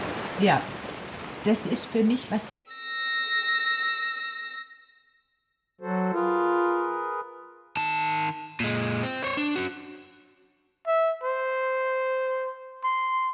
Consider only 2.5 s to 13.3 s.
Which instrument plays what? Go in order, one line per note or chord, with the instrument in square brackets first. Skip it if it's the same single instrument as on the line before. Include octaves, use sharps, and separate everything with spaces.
[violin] E6 A#6
[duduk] F#3 [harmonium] F#4 A4 C5
[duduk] F4 [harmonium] G#4 A#4 B4
[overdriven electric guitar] D#3 A5
A#2 G#3
C4
C5 C#5
D4
C#4 F#4
[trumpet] E5
C5
C6